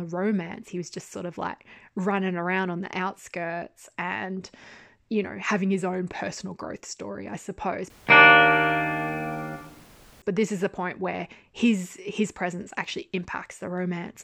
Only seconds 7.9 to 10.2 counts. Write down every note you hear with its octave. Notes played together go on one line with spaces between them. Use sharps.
D#2 A#3 D4